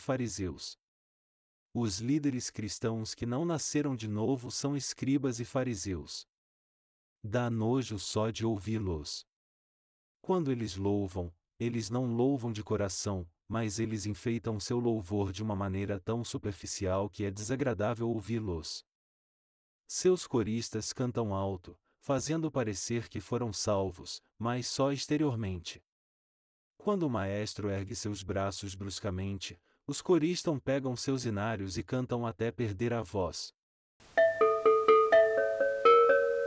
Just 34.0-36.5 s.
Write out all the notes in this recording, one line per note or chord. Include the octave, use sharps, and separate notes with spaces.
E5
A4
A4
A4
E5
C#5
C#5
A#4
C#5